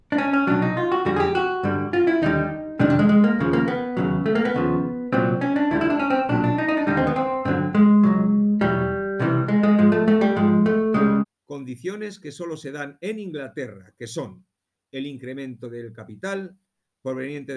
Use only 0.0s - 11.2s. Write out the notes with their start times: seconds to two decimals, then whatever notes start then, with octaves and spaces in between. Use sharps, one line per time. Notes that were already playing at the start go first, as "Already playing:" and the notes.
0.12 D4
0.18 C#4
0.33 C#4
0.47 C2 B2 F#3 D4
0.62 D#4
0.77 F4
0.92 F#4
1.05 F2 D3 G3 F#4
1.16 G#4
1.20 G4
1.35 F#4
1.63 G2 D3 G3
1.93 F4
2.07 E4
2.22 D#2 D3 G3 D#4
2.79 F2 C3 D#3 G3 D4
2.90 D4
2.99 G#3
3.09 G#3
3.24 A#3
3.39 D#2 C#3 F3
3.53 A#3
3.68 B3
3.97 D#2 C#3 F#3
4.26 A3
4.35 A#3
4.45 B3
4.54 D#2 C#3 F3
5.13 C2 A#2 F#3 C4
5.41 C#4
5.56 D4
5.71 D2 D3 G3 E4
5.81 E4
5.90 D4
5.99 C#4
6.10 C4
6.29 B1 A#2 F#3 D4
6.44 D4
6.58 D#4
6.68 D#4
6.77 D4
6.87 D#2 D3 G3 D#4
6.97 C4
7.07 B3
7.16 C4
7.45 G2 D3 F#3 C4
7.75 G#3
8.03 C#2 B2 F#3
8.61 E2 B2 F#3 G3
9.19 C2 C3 E3 G3
9.48 G#3
9.63 G#3
9.78 G#2 F3 G#3
9.92 A3
10.08 A3
10.21 G3
10.36 G#2 F3 G#3
10.66 A3
10.94 C#2 C#3 E3 G3 G#3